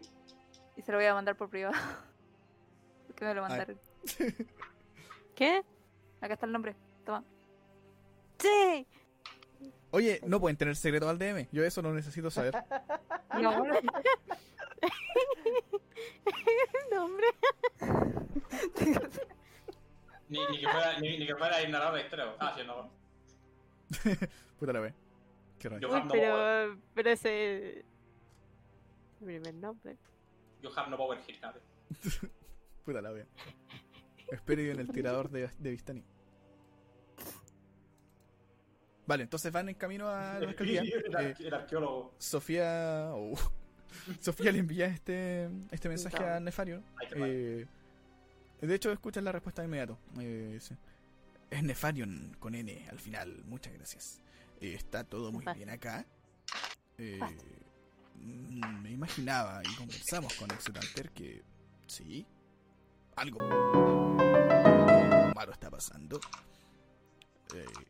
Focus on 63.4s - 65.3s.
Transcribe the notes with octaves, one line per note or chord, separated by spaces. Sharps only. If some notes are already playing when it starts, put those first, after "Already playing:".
Already playing: B2 G#3 C#5
B4
D2 D3 F#3 B4
C5
D5
E5
F#2 D#3 G#3 B3 D#5
E5
E5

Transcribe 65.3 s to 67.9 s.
malo está pasando. Eh,